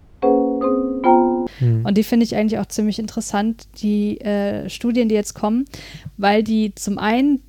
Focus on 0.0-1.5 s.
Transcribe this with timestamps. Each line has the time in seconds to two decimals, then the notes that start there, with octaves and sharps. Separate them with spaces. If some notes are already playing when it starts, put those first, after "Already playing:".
0.22 A#3 C#4 G#4 B4 C5 F#5
0.61 C4 G#4 C5 D#6
1.04 B3 F4 C5 G5 A#5